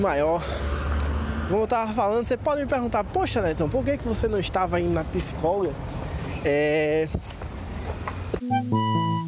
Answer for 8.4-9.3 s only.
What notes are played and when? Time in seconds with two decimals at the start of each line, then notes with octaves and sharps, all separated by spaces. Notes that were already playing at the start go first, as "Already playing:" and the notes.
Already playing: B3
8.50 A2 G5
8.72 A2 B5
8.95 E3